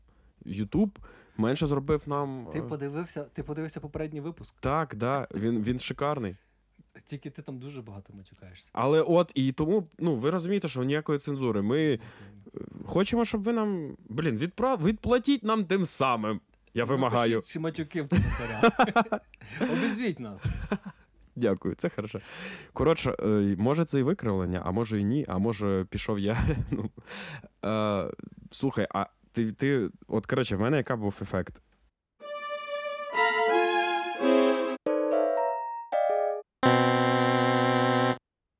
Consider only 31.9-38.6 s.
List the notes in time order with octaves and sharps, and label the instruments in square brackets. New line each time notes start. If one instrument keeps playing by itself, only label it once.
[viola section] D5
A4 F5 A#5 B5
F4 G#5
C4 E4 G#4 C5 C#5
[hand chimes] D#4 A4 B4 C5 D5
B4 C#5 E5 F5
A#5
D5 D#5 F5 G5
G#4
[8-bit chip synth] B2 C4